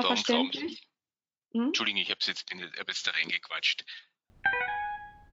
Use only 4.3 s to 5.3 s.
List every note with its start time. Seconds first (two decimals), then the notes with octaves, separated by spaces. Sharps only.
4.46 G5
4.53 B4
4.61 F#5
4.68 G#5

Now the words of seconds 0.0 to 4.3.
verständlich? Hm? Entschuldigung, ich habe jetzt, hab jetzt da reingequatscht.